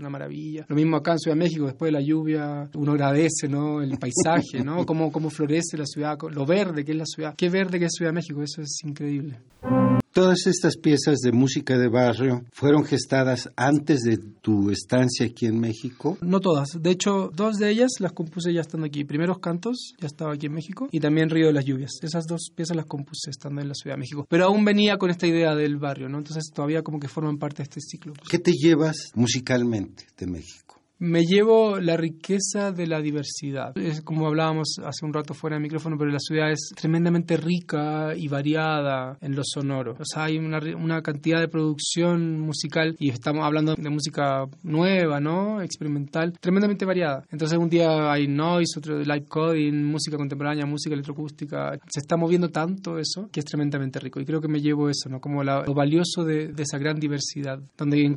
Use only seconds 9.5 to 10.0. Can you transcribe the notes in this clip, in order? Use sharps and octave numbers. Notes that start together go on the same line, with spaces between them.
B2 G3 C4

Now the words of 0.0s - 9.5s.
una maravilla. Lo mismo acá en Ciudad de México, después de la lluvia, uno agradece, ¿no? El paisaje, ¿no? Cómo, cómo florece la ciudad, lo verde que es la ciudad. Qué verde que es Ciudad de México, eso es increíble.